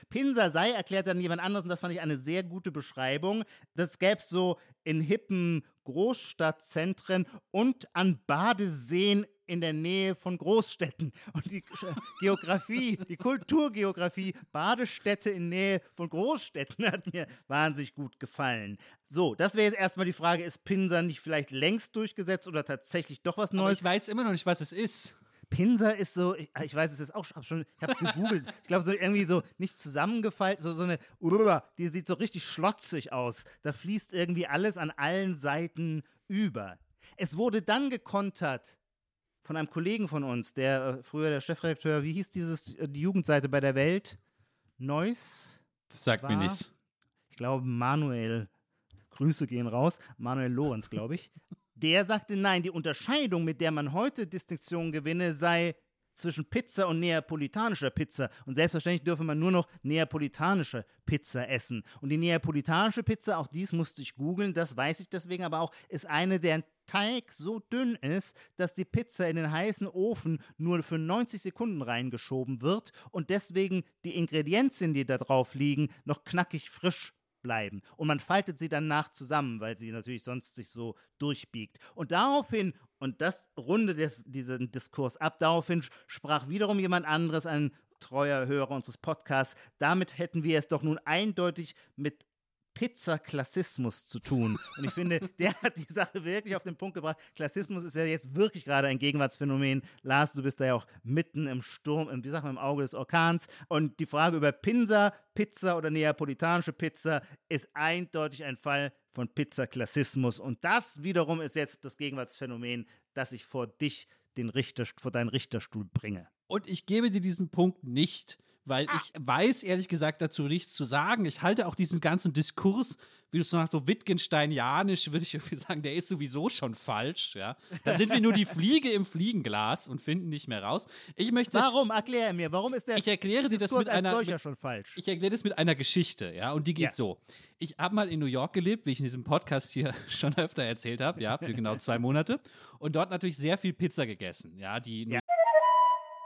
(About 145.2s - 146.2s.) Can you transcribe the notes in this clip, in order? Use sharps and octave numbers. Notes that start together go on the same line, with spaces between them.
F5
E5
A#5
D#5
B5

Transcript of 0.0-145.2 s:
Pinsa sei, erklärt dann jemand anderes, und das fand ich eine sehr gute Beschreibung. Das gäbe es so in hippen Großstadtzentren und an Badeseen in der Nähe von Großstädten. Und die Geografie, die Kulturgeografie, Badestädte in Nähe von Großstädten hat mir wahnsinnig gut gefallen. So, das wäre jetzt erstmal die Frage, ist Pinsa nicht vielleicht längst durchgesetzt oder tatsächlich doch was aber Neues? ich weiß immer noch nicht, was es ist. Pinsa ist so, ich, ich weiß es jetzt auch schon, ich habe es gegoogelt. ich glaube, so irgendwie so nicht zusammengefaltet, so, so eine, die sieht so richtig schlotzig aus. Da fließt irgendwie alles an allen Seiten über. Es wurde dann gekontert von einem Kollegen von uns, der äh, früher der Chefredakteur, wie hieß dieses, äh, die Jugendseite bei der Welt? Neuss? Sagt mir nichts. ich glaube, Manuel, Grüße gehen raus, Manuel Lorenz, glaube ich, der sagte, nein, die Unterscheidung, mit der man heute Distinktion gewinne, sei zwischen Pizza und neapolitanischer Pizza. Und selbstverständlich dürfe man nur noch neapolitanische Pizza essen. Und die neapolitanische Pizza, auch dies musste ich googeln, das weiß ich deswegen aber auch, ist eine, deren Teig so dünn ist, dass die Pizza in den heißen Ofen nur für 90 Sekunden reingeschoben wird und deswegen die Ingredienzien, die da drauf liegen, noch knackig frisch bleiben. Und man faltet sie danach zusammen, weil sie natürlich sonst sich so durchbiegt. Und daraufhin, und das rundet des, diesen Diskurs ab, daraufhin sprach wiederum jemand anderes, ein treuer Hörer unseres Podcasts, damit hätten wir es doch nun eindeutig mit Pizzaklassismus zu tun. Und ich finde, der hat die Sache wirklich auf den Punkt gebracht. Klassismus ist ja jetzt wirklich gerade ein Gegenwartsphänomen. Lars, du bist da ja auch mitten im Sturm, im, wie sagt man, im Auge des Orkans. Und die Frage über Pinsa, Pizza oder neapolitanische Pizza ist eindeutig ein Fall von Pizzaklassismus. Und das wiederum ist jetzt das Gegenwartsphänomen, das ich vor dich, den Richter, vor deinen Richterstuhl bringe. Und ich gebe dir diesen Punkt nicht, weil Ah. ich weiß ehrlich gesagt dazu nichts zu sagen. Ich halte auch diesen ganzen Diskurs, wie du es sagst, so Wittgensteinianisch, würde ich irgendwie sagen, der ist sowieso schon falsch. Ja, da sind wir nur die Fliege im Fliegenglas und finden nicht mehr raus. Ich möchte, Warum? Erklär mir, warum ist der Ich erkläre dir das Diskurs mit als einer- solcher mit- schon falsch? ich erkläre das mit einer Geschichte, ja, und die geht Ja. so. Ich habe mal in New York gelebt, wie ich in diesem Podcast hier schon öfter erzählt habe, ja, für genau zwei Monate. Und dort natürlich sehr viel Pizza gegessen, ja, die New Ja.